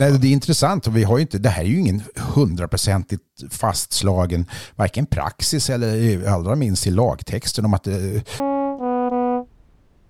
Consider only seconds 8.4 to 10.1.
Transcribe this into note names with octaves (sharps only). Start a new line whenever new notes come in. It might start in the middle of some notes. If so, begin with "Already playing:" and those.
Already playing: C#4
B3
B3